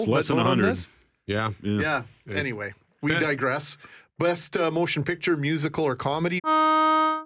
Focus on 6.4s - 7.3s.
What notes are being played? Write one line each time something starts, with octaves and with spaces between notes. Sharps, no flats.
D#4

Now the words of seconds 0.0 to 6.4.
It's less that than vote 100. this? yeah. Yeah. Anyway, we digress. Best uh, motion picture, musical, or comedy.